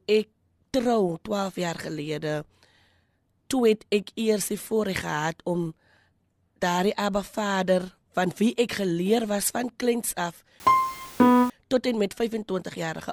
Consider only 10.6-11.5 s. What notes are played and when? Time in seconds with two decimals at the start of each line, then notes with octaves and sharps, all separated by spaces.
10.67 C6
11.20 B3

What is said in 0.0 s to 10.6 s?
ek trou 12 jaar gelede toe het ek eers die voorreg gehad om daardie Abba Vader van wie ek geleer was van kleins af